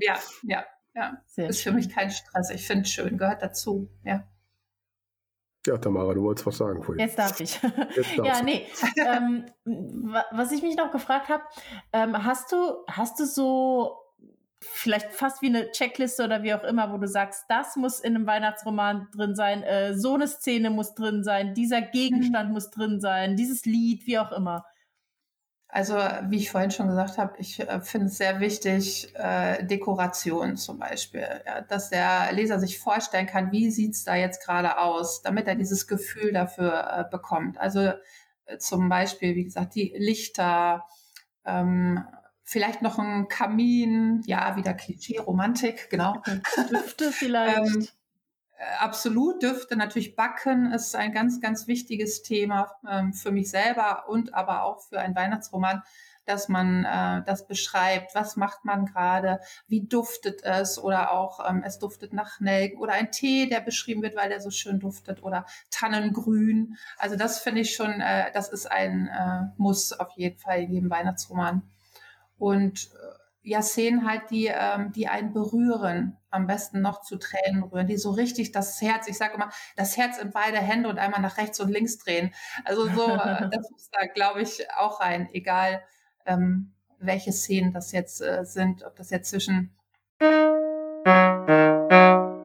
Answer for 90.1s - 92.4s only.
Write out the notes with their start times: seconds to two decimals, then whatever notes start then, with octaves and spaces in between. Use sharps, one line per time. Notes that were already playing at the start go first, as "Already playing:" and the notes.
90.21 D#4
91.06 F#3
91.48 D#3
91.91 F#3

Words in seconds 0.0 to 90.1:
Ja, ja. Ja, Sehr ist schön. für mich kein Stress. Ich finde es schön, gehört dazu. Ja. Ja, Tamara, du wolltest was sagen vorhin. Jetzt darf ich. Jetzt ja, nee. ähm, was ich mich noch gefragt habe, ähm, hast du, hast du so vielleicht fast wie eine Checkliste oder wie auch immer, wo du sagst, das muss in einem Weihnachtsroman drin sein, äh, so eine Szene muss drin sein, dieser Gegenstand mhm. muss drin sein, dieses Lied, wie auch immer. Also wie ich vorhin schon gesagt habe, ich äh, finde es sehr wichtig, äh, Dekoration zum Beispiel, ja, dass der Leser sich vorstellen kann, wie sieht's da jetzt gerade aus, damit er dieses Gefühl dafür äh, bekommt. Also äh, zum Beispiel, wie gesagt, die Lichter, ähm, vielleicht noch ein Kamin, ja, wieder Klischee, Romantik, genau. Düfte vielleicht. ähm, äh, absolut dürfte natürlich Backen ist ein ganz, ganz wichtiges Thema ähm, für mich selber und aber auch für einen Weihnachtsroman, dass man äh, das beschreibt. Was macht man gerade? Wie duftet es? Oder auch ähm, es duftet nach Nelken oder ein Tee, der beschrieben wird, weil der so schön duftet oder Tannengrün. Also das finde ich schon, äh, das ist ein äh, Muss auf jeden Fall in jedem Weihnachtsroman. Und äh, ja Szenen halt, die, ähm, die einen berühren, am besten noch zu Tränen rühren, die so richtig das Herz, ich sage immer, das Herz in beide Hände und einmal nach rechts und links drehen. Also so, äh, das muss da, glaube ich, auch rein, egal ähm, welche Szenen das jetzt äh, sind, ob das jetzt zwischen